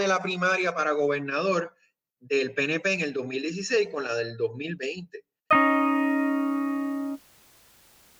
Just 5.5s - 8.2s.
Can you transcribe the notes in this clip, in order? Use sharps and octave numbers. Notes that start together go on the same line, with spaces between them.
C#4 D#4 D#5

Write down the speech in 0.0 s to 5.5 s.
de la primaria para gobernador del PNP en el 2016 con la del 2020,